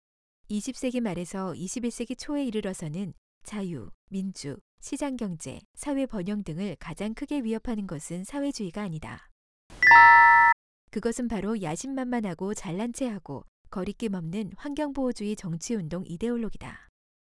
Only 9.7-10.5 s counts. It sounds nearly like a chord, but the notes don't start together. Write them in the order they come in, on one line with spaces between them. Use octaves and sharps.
B6 A6 A#5 E6